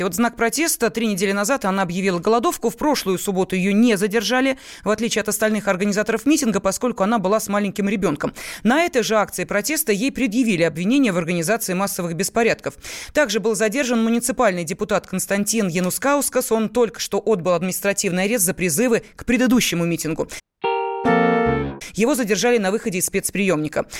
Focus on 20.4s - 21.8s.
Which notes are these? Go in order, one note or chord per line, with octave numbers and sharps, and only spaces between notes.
G4 A#4
F3 A#3 C4 A4
C#2 C#3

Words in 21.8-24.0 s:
Его задержали на выходе из спецприемника.